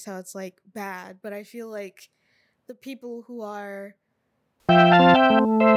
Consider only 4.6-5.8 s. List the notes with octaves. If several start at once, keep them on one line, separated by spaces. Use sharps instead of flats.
F3 E5 G5
F5 A5
C4
E5 G5
A3
C5 E5